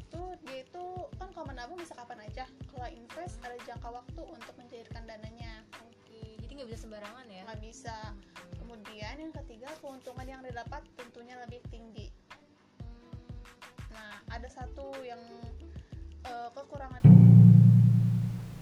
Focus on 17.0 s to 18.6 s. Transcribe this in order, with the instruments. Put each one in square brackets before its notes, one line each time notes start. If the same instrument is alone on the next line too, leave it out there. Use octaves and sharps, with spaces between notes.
[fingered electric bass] A#2 D3 F3 F#3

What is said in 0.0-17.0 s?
itu dia itu kan kalau menabung bisa kapan aja. Kalau invest ada jangka waktu untuk mencairkan dananya. Nggak bisa sembarangan ya Nggak bisa. Kemudian yang ketiga keuntungan yang didapat tentunya lebih tinggi. Hmm, Nah, ada satu yang eh, kekurangan